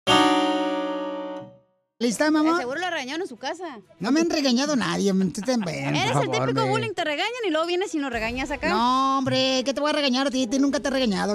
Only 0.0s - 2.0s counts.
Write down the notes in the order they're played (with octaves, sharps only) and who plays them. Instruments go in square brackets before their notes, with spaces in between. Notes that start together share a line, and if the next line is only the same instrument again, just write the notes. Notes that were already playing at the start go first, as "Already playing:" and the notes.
[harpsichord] F#3 D4 D#4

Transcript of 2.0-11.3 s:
lista, mamá? seguro lo regañaron en su casa. No me han regañado nadie, me- Eres el típico bullying, te regañan y luego vienes y nos regañas acá. No, hombre, ¿qué te voy a regañar a ti? Nunca te he regañado,